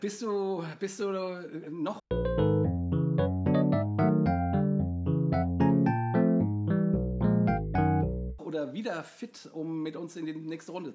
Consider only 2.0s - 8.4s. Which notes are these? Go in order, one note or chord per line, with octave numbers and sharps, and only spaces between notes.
A#1 B4
C5
G#2 D#3 A4 B4
F2
C#3 E3
F#2 B4 C#5
D3 F#3 B3 D4
C#5 D#5
G#2 D5 E5
D#3 F#3 A3 E5 F#5
F2 F5 G5
D3 G3
F2
C#3 E3
F2 E5 F#5
C#3 F3 A3 C#4 G#5 A#5
A#2 G5 A5
F3 A3 C4
G#2
E3 G3
B1
A#2 F3 G#3
G#1 F5 G5
F#2 D#3 F#5 G#5
B1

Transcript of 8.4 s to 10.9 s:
oder wieder fit, um mit uns in die nächste Runde